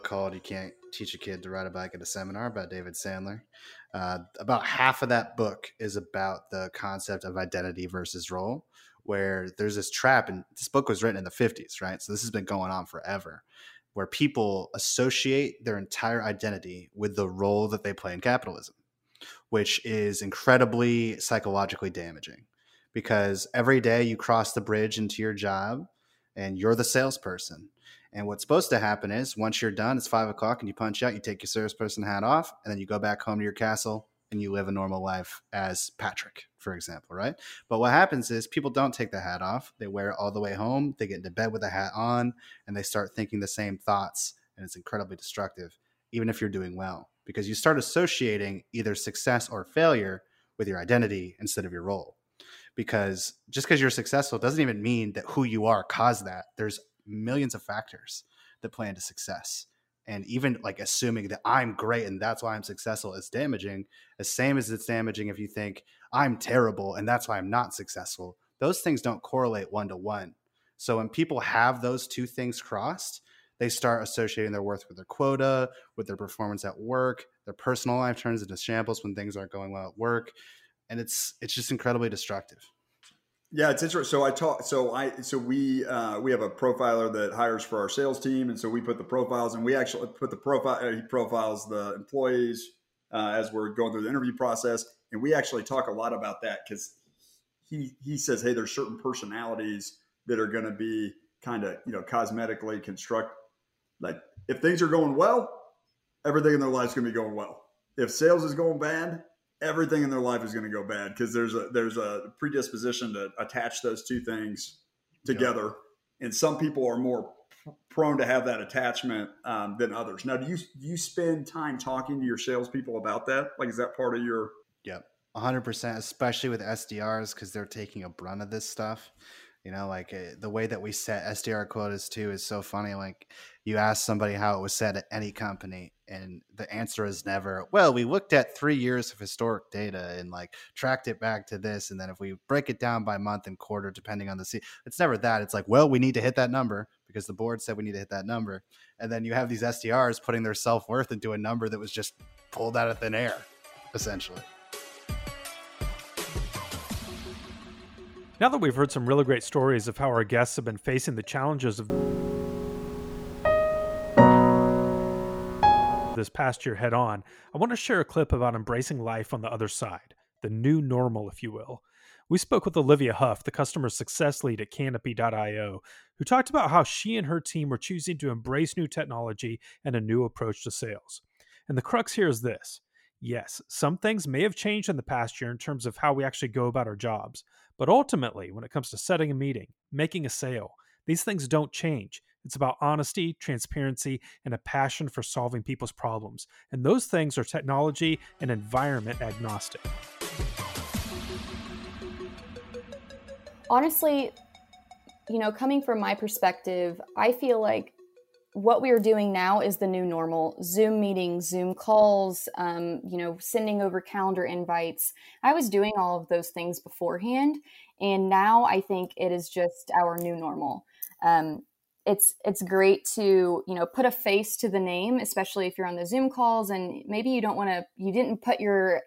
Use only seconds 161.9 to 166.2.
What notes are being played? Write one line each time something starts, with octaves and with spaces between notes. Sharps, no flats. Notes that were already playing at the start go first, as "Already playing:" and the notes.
Already playing: E2 C#3 F#3
D#5
B2 F#3 B3 A#5
G#5